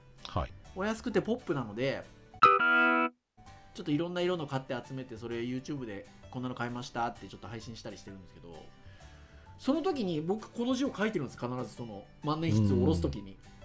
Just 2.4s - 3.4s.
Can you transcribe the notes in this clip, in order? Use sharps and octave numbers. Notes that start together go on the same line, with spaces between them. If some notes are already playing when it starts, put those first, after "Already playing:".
G4 B4 D#6 E6
B3 E4 F6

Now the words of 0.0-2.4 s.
はい。お安くてポップなので